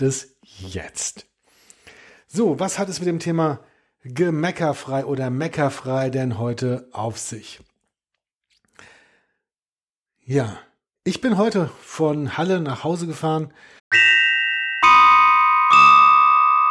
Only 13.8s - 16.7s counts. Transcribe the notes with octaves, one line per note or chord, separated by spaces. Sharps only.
G6 A#6 B6 E7 F7
B5 C6 D#6 C#7 D#7
D6 D#6 E7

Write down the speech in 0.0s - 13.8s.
es jetzt. So, was hat es mit dem Thema gemeckerfrei oder meckerfrei denn heute auf sich? Ja, ich bin heute von Halle nach Hause gefahren